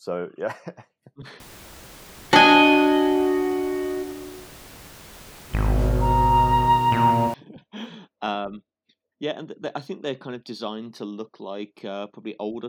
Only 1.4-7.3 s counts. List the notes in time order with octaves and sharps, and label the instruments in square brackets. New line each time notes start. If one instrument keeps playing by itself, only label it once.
[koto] D4 G#5 [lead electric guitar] F#4 D#5
[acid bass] G#1 [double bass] B2 D#3
[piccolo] A#5
[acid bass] A#2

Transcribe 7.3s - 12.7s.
um, yeah, and th- I think they're kind of designed to look like uh, probably older